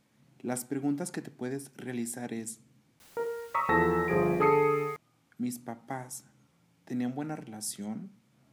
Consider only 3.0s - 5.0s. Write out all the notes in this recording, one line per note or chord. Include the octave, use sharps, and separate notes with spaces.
A#4
A#5 C#6 D#6 E6 B6
E2 F3 A4 A5 E6 A#6
G1 F3 G#4 D7
D3 G#4 A4 D#6 C7 C#7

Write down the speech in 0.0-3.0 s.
Las preguntas que te puedes realizar es,